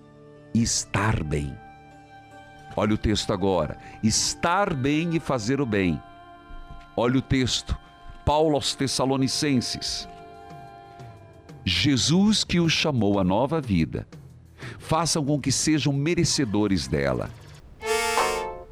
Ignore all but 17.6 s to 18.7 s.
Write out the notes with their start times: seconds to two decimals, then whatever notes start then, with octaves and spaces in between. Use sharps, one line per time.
17.84 A#3 A4
18.17 F3 F#3 D#4